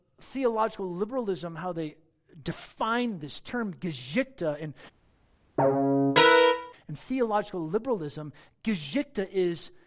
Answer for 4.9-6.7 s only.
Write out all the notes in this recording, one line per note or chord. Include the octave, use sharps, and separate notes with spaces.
C#3
E4 A#4 B4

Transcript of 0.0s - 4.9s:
theological liberalism, how they define this term Geschichte in,